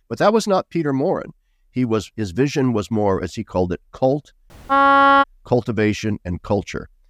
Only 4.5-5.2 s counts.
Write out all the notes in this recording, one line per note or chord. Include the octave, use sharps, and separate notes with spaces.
C#4